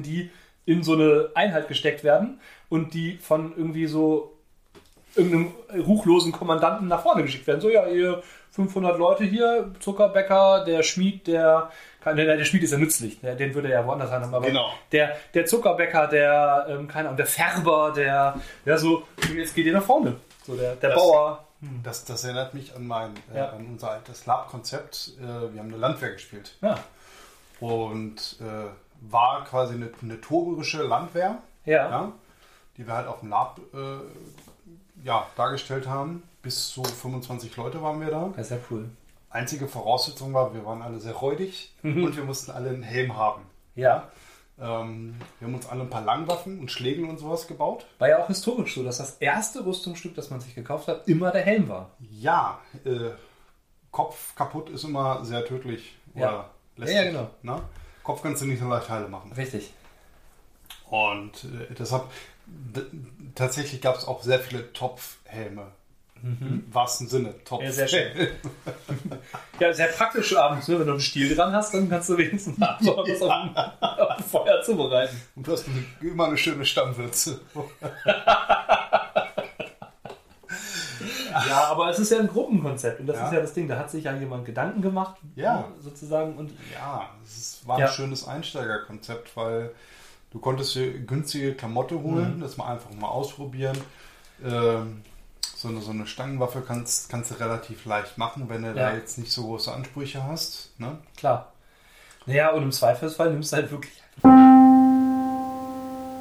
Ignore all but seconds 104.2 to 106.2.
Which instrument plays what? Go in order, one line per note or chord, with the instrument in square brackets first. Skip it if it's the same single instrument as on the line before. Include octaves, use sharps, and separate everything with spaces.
[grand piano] C4